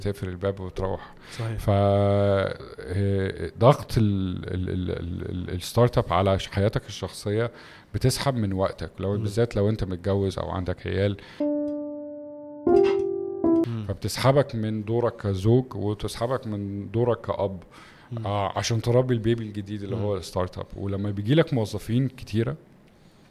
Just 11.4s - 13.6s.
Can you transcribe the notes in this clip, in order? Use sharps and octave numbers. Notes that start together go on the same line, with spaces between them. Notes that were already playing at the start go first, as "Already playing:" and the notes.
Already playing: D4
F4
G4
E4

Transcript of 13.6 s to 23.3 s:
فبتسحبك من دورك كزوج وتسحبك من دورك كأب. آه عشان تربي ال baby الجديد اللي. هو ال startup ولما بيجي لك موظفين كتيرة